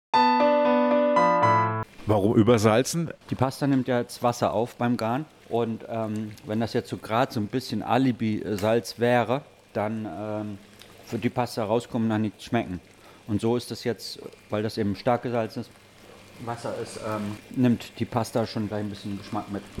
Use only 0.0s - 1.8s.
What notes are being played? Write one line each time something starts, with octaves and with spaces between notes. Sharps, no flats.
B3 A5
D4
B3
D4
F3 B5
A2 B5